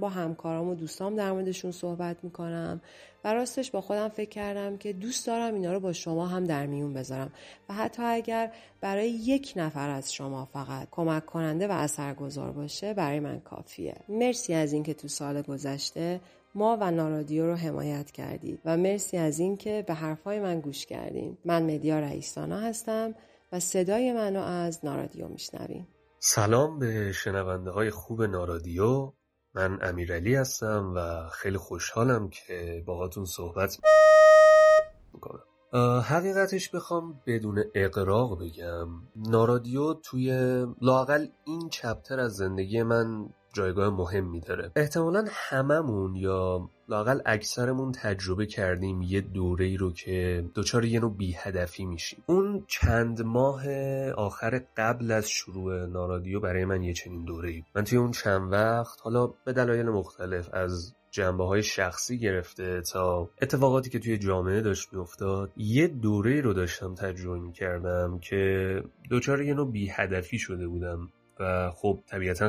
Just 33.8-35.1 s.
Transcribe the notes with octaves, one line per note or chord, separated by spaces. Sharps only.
D#5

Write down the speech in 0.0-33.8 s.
با همکارام و دوستام در موردشون صحبت می‌کنم و راستش با خودم فکر کردم که دوست دارم اینا رو با شما هم در میون بذارم و حتی اگر برای یک نفر از شما فقط کمک کننده و اثرگذار باشه برای من کافیه. مرسی از اینکه تو سال گذشته ما و نارادیو رو حمایت کردید و مرسی از اینکه به حرفای من گوش کردین. من مدیا رئیسانا هستم و صدای منو از نارادیو میشنویم سلام به شنونده های خوب نارادیو. من امیرعلی هستم و خیلی خوشحالم که باهاتون صحبت